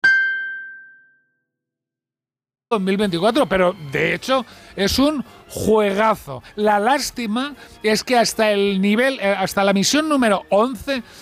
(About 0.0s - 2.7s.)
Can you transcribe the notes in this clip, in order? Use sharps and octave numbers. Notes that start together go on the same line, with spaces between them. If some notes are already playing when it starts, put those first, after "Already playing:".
G6 C7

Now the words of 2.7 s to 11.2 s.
2024, pero de hecho es un juegazo. La lástima es que hasta el nivel, eh, hasta la misión número 11,